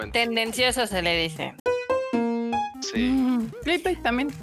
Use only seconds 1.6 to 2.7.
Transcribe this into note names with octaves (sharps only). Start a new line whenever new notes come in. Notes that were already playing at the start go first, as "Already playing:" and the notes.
B4
C5
A#3
G#5